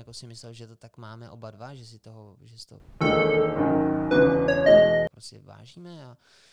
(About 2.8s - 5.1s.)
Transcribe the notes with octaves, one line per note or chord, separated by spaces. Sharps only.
E1 D#2 D#3 G#3 D#4 A4
G#1 F#2 D#3
E1 E2 C#3 B4
C#5
E2 B2 G#3 D#5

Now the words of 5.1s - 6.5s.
prostě vážíme a